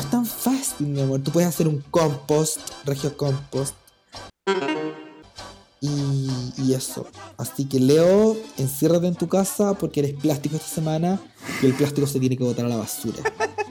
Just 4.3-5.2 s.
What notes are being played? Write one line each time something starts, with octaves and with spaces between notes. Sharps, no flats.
G3
F#3
C#3
D#4
D#3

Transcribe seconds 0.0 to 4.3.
es tan fácil, mi amor. Tú puedes hacer un compost, regio compost.